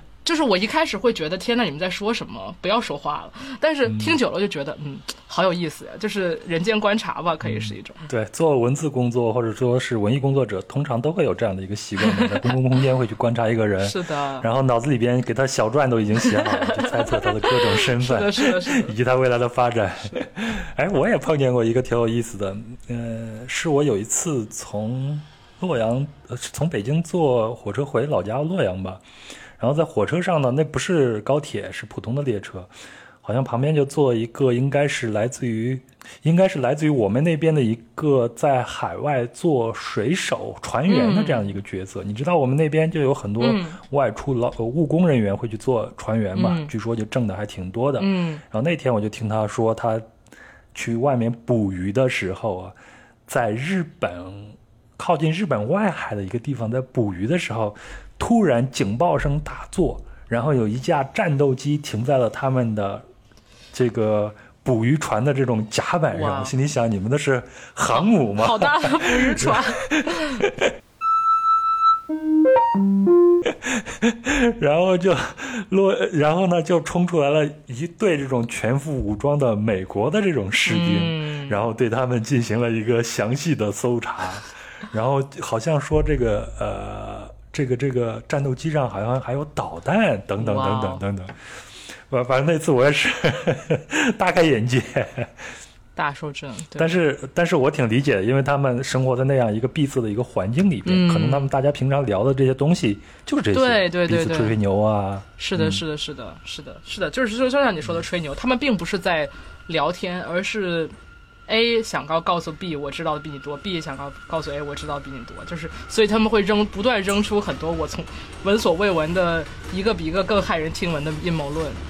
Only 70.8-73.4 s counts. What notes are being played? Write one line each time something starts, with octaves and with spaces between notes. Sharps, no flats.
E6
D#4
C5
A#5
G3
F4